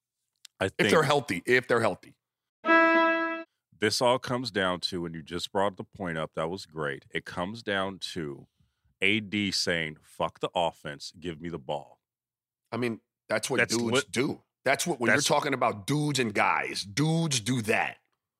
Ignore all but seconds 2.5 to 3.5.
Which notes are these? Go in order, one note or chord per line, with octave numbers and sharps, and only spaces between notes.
E4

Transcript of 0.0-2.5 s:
I if they're healthy. If they're healthy.